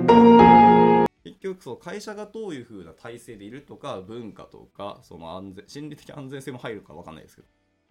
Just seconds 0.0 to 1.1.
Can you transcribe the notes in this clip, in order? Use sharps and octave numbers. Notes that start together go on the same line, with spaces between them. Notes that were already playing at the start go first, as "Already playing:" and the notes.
Already playing: B2 F3
A#3 A#4 A#5
F3 G#4 G#5